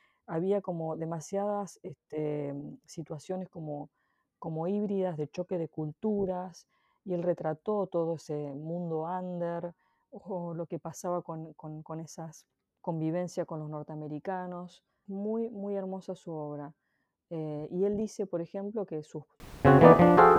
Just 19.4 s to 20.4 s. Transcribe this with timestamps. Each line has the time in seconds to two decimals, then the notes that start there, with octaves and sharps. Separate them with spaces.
19.65 C#3 C4 F#4 C#5
19.81 E3 A#3 B3 D#4 D5
19.99 F3 D4
20.17 F#4 G#4 A4 C5 F5 G5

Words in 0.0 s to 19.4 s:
había como demasiadas este, situaciones como, como híbridas de choque de culturas, y él retrató todo ese mundo under, o lo que pasaba con, con, con esas convivencia con los norteamericanos muy, muy hermosa su obra. Eh, y él dice, por ejemplo, que sus,